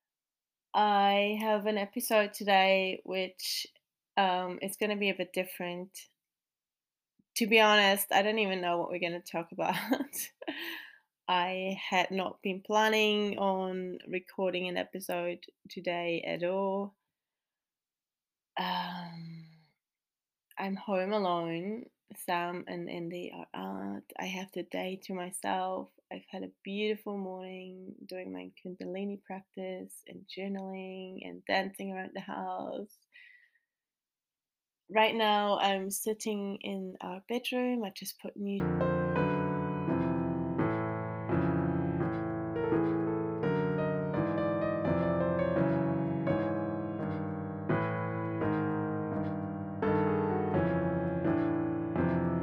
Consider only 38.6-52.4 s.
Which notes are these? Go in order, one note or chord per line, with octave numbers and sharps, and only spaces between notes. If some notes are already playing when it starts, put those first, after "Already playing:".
Already playing: F2 D3 A#4
C5
F#2 D3 B4
F2 C3 E3
A2 E3 A4
F2 C#3 E3
A2 E3
A#4
A4
A2 E3 G#4
A4
F#2 D3 A#4
D#5
G#2 E3 D5
D5
D#5
F2 C3 E3 D5
D5
C5
C#5
F#2 C#3 E3
G#2 E3 C#5
G2 D#3
A2 E3 B4
G#2 D#3 A#4
G2 D#3
G2 D#3 A4
G#4
F#4
F2 C#3 E3 C#4
A2 E3 D4
F2 C3 E3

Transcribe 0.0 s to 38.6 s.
I have an episode today which um, is going to be a bit different. To be honest, I don't even know what we're going to talk about. I had not been planning on recording an episode today at all. Um, I'm home alone. Sam and Indy are out. I have the day to myself. I've had a beautiful morning doing my Kundalini practice and journaling and dancing around the house. Right now, I'm sitting in our bedroom. I just put new